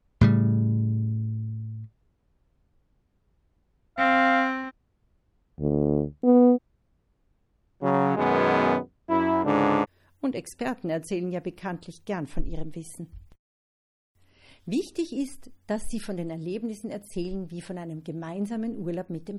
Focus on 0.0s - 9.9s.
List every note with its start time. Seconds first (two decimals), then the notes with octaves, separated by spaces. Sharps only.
0.21 A2 C#3 G3
3.98 C4 F5
5.60 D2
6.23 B3
7.82 C#3 F#3
8.17 F#2 B2 D#3 G#3 B3
9.09 F#2 E4
9.44 C#2 G#2 D3 D4